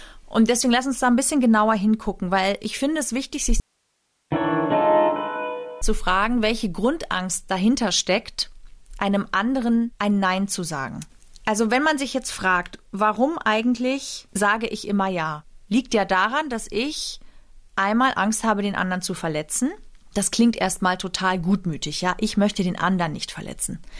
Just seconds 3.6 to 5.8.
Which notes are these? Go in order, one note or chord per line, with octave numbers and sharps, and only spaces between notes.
D#3 E3 D4 C#5
G#3 D4 D#4 F4 A4
B4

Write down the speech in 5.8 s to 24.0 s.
zu fragen, welche Grundangst dahinter steckt, einem anderen ein Nein zu sagen. Also wenn man sich jetzt fragt, warum eigentlich sage ich immer ja, liegt ja daran, dass ich einmal Angst habe, den anderen zu verletzen. Das klingt erstmal total gutmütig, ja. Ich möchte den anderen nicht verletzen.